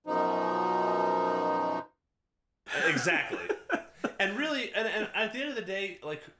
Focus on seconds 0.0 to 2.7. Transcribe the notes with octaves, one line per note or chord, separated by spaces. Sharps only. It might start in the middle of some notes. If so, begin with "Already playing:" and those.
F#2 B2 F3 D#4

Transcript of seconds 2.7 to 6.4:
exactly. and really and, and at the end of the day, like